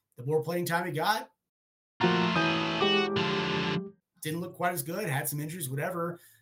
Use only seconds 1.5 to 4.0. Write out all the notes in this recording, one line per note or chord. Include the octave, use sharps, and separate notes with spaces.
A#2 F3 A3 F4 F#4 A#5
E1 E3 A3 G#5 D#6 G6
G#3 F#4 G4 D6
D3 F3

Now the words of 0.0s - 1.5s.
The more playing time he got,